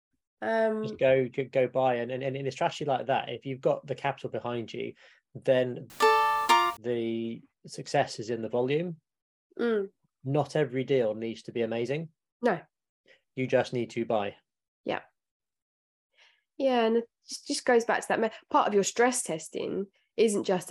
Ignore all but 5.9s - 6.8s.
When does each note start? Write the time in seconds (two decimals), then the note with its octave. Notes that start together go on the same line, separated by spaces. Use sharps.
6.00 A4 D5
6.49 F4 A#5 D6